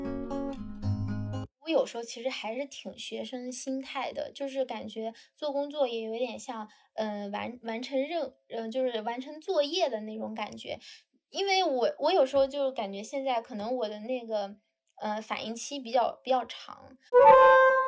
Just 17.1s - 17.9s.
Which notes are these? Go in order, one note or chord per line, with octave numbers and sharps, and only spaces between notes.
B4
C#5
A5
C5